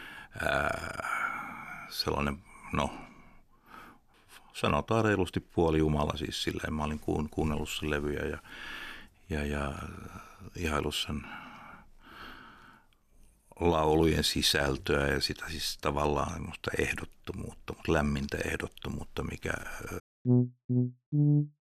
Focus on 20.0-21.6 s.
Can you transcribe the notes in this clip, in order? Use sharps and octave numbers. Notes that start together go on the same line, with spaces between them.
B2
B2
D3